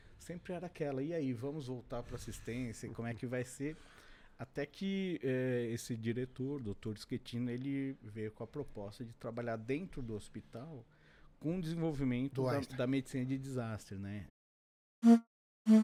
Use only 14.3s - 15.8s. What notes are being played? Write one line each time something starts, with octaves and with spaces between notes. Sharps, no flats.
A#3
A3